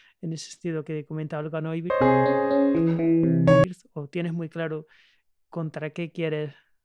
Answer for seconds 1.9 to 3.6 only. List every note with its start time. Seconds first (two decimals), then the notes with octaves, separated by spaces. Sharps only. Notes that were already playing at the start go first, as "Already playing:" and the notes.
Already playing: C5 C#5 D#5
2.01 C3 G#4
2.26 C#4
2.51 C#4
2.75 E3
2.99 E3
3.23 C3
3.47 D#3 C#5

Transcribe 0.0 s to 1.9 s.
en ese sentido que comenta Olga